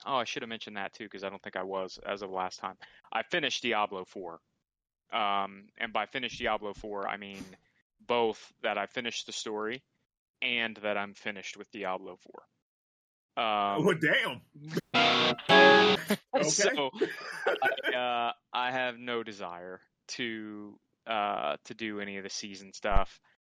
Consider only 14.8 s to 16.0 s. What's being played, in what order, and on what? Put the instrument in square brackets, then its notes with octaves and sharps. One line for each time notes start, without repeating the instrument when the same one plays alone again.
[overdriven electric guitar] B2 D#3 [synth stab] F5 E6
[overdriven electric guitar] G2 F#3 [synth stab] C#4 E4 C#5 [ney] G#4 [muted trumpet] G#5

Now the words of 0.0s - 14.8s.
Oh, I should have mentioned that too because I don't think I was as of last time. I finished Diablo 4. Um, and by finished Diablo 4, I mean both that I finished the story and that I'm finished with Diablo 4. Um, well, damn.